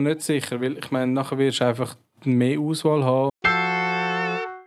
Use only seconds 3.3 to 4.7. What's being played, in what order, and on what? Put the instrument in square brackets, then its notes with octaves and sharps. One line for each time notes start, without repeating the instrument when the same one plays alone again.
[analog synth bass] F3 [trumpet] F#4 [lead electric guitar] A4 [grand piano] E6 G6 C7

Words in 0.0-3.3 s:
nicht sicher, weil ich meine, nachher wirst du einfach mehr Auswahl haben